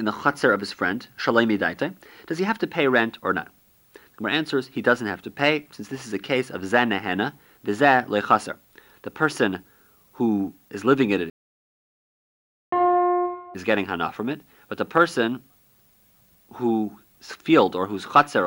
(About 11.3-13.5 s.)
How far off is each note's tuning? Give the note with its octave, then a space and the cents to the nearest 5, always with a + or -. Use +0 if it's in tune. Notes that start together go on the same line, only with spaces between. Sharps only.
F4 +30